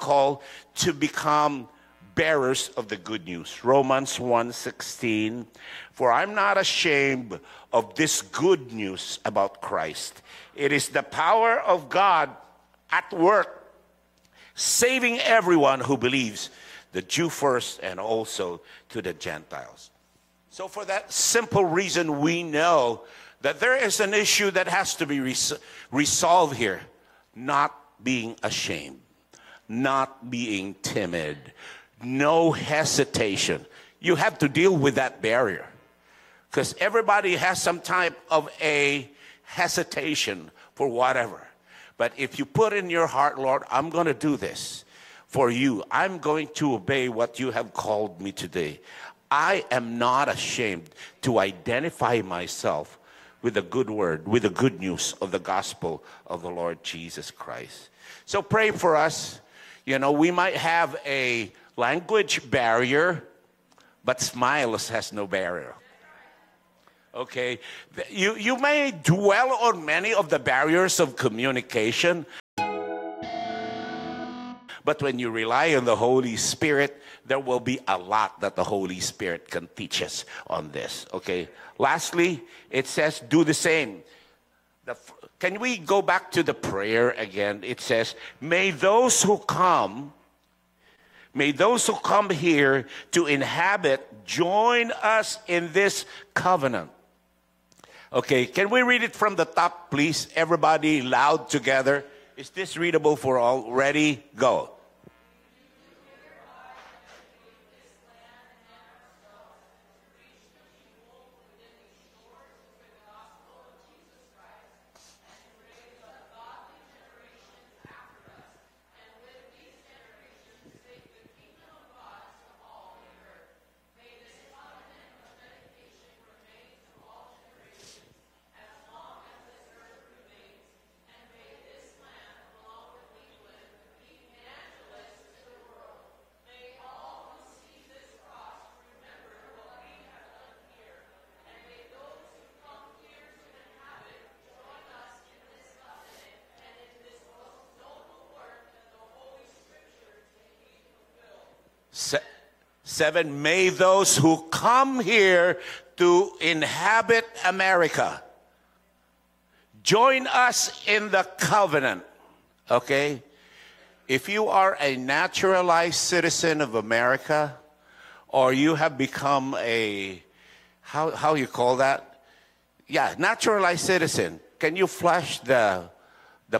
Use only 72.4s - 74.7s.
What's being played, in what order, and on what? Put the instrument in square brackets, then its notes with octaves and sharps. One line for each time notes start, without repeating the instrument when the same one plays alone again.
[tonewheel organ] E4 F#5 [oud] G#4 [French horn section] B4
[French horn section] G2 F3 A3 [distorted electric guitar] B3 F5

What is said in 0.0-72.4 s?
call to become bearers of the good news. Romans 1:16 For I'm not ashamed of this good news about Christ. It is the power of God at work saving everyone who believes, the Jew first and also to the Gentiles. So for that simple reason we know that there is an issue that has to be res- resolved here, not being ashamed, not being timid, no hesitation. You have to deal with that barrier because everybody has some type of a hesitation for whatever. But if you put in your heart, Lord, I'm going to do this for you, I'm going to obey what you have called me today. I am not ashamed to identify myself with the good word, with the good news of the gospel of the Lord Jesus Christ. So pray for us. You know, we might have a language barrier, but smiles has no barrier. Okay, you, you may dwell on many of the barriers of communication,